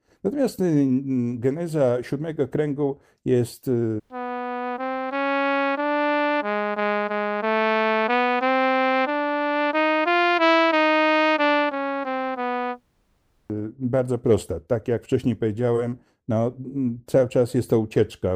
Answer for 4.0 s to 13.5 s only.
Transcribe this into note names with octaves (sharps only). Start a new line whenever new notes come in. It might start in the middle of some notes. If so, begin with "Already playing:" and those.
B3
C4
C#4
D4
G#3
G#3
G#3
A3
B3
C4
D4
D#4
F4
E4
D#4
D4
C#4
C4
B3